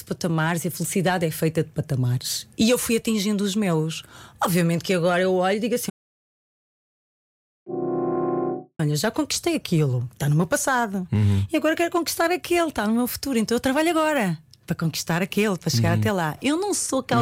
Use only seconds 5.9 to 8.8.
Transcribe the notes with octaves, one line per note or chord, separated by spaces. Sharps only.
C3 D#3 E3 G3 F4 F#4